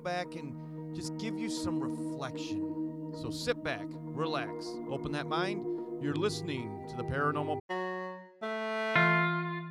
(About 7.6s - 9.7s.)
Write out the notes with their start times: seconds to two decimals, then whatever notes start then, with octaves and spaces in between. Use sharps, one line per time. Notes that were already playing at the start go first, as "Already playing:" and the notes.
7.70 F#3
8.42 A3
8.96 E3 F4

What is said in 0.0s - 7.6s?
back and just give you some reflection So sit back, relax, open that mind. You're listening to the Paranormal